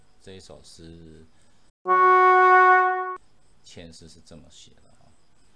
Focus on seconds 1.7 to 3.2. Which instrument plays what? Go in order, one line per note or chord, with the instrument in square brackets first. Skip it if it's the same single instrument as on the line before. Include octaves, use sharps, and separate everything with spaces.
[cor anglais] F#4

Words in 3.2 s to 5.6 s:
签诗是这么写的哈，